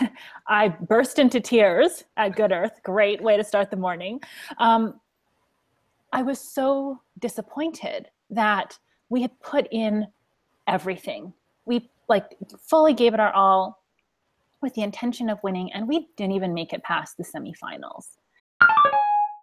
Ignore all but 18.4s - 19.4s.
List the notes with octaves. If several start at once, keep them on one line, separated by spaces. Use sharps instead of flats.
F6
A5
D6
C#5
G#5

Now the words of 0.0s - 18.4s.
I burst into tears at Good Earth. Great way to start the morning. Um, I was so disappointed that we had put in everything. We like fully gave it our all with the intention of winning, and we didn't even make it past the semifinals.